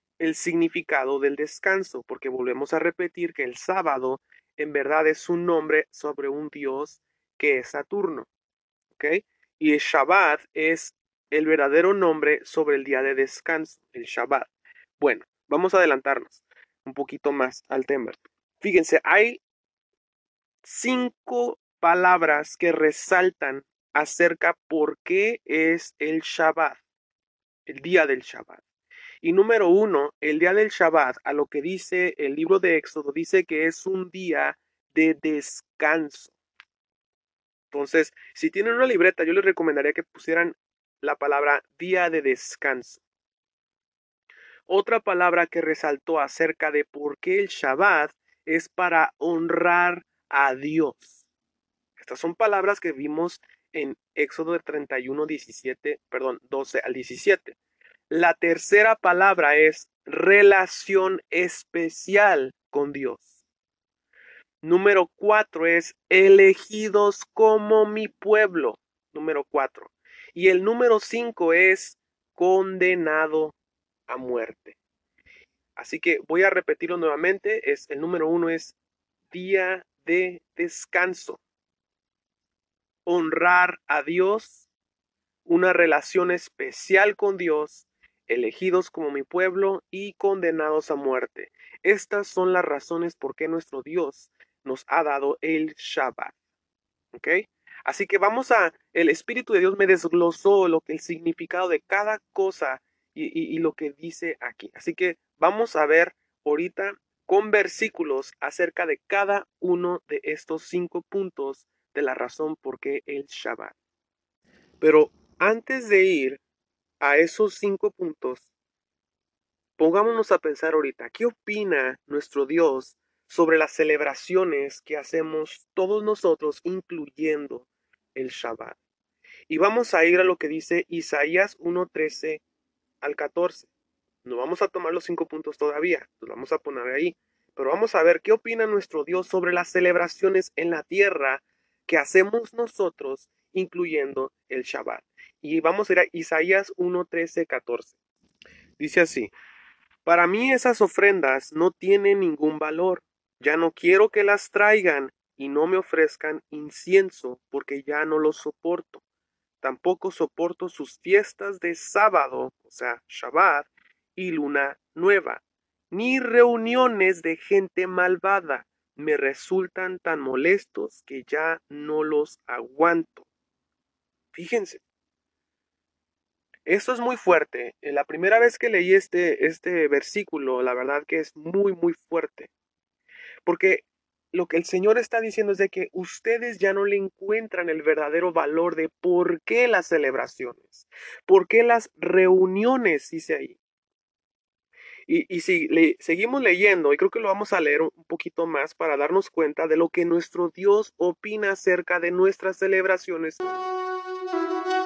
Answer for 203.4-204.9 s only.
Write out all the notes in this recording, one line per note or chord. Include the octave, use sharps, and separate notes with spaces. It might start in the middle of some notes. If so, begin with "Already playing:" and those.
Already playing: F#4
F#4
E4
F#4
F#4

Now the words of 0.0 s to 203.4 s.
el significado del descanso, porque volvemos a repetir que el sábado en verdad es un nombre sobre un dios que es Saturno. ¿Ok? Y el Shabbat es el verdadero nombre sobre el día de descanso, el Shabbat. Bueno, vamos a adelantarnos un poquito más al tema. Fíjense, hay cinco palabras que resaltan acerca por qué es el Shabbat, el día del Shabbat. Y número uno, el día del Shabbat, a lo que dice el libro de Éxodo, dice que es un día de descanso. Entonces, si tienen una libreta, yo les recomendaría que pusieran la palabra día de descanso. Otra palabra que resaltó acerca de por qué el Shabbat es para honrar a Dios. Estas son palabras que vimos en Éxodo de 31, 17, perdón, 12 al 17. La tercera palabra es relación especial con Dios. Número cuatro es elegidos como mi pueblo. Número cuatro. Y el número cinco es condenado a muerte. Así que voy a repetirlo nuevamente. Es, el número uno es día de descanso. Honrar a Dios, una relación especial con Dios elegidos como mi pueblo y condenados a muerte. Estas son las razones por qué nuestro Dios nos ha dado el Shabbat. ¿Ok? Así que vamos a, el Espíritu de Dios me desglosó lo que el significado de cada cosa y, y lo que dice aquí. Así que vamos a ver ahorita con versículos acerca de cada uno de estos cinco puntos de la razón por qué el Shabbat. Pero antes de ir a esos cinco puntos, pongámonos a pensar ahorita, ¿qué opina nuestro Dios sobre las celebraciones que hacemos todos nosotros, incluyendo el Shabbat? Y vamos a ir a lo que dice Isaías 1.13 al 14. No vamos a tomar los cinco puntos todavía, los vamos a poner ahí. Pero vamos a ver qué opina nuestro Dios sobre las celebraciones en la tierra que hacemos nosotros, incluyendo el Shabbat. Y vamos a ir a Isaías 1, 13, 14. Dice así, para mí esas ofrendas no tienen ningún valor. Ya no quiero que las traigan y no me ofrezcan incienso, porque ya no los soporto. Tampoco soporto sus fiestas de sábado, o sea, Shabbat, y luna nueva, ni reuniones de gente malvada. Me resultan tan molestos que ya no los aguanto. Fíjense, esto es muy fuerte. Eh, la primera vez que leí este, este versículo, la verdad que es muy, muy fuerte. Porque lo que el Señor está diciendo es de que ustedes ya no le encuentran el verdadero valor de por qué las celebraciones, por qué las reuniones, dice ahí. Y, si seguimos leyendo, y creo que lo vamos a leer un poquito más para darnos cuenta de lo que nuestro Dios opina acerca de nuestras celebraciones,